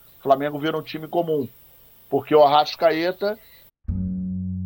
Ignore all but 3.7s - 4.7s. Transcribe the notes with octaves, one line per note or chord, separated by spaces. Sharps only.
F#2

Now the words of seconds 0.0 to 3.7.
O Flamengo vira um time comum, porque o Arrascaeta